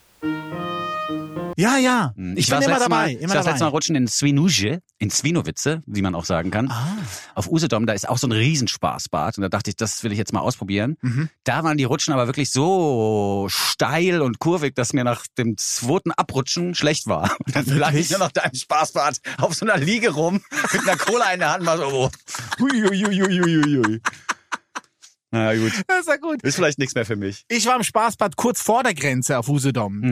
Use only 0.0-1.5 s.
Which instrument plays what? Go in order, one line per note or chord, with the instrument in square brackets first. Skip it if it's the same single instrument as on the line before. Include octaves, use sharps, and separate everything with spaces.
[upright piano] D#3 [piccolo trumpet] A#4
[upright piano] F3 [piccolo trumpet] D#5
[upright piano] D#3
F3